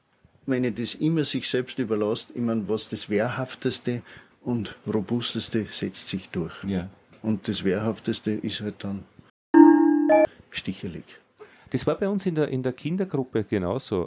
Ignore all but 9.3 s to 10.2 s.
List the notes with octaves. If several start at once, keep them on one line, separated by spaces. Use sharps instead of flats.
D4 E4
D#5 G#5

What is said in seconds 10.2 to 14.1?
stichelig. Das war bei uns in der, in der Kindergruppe genauso.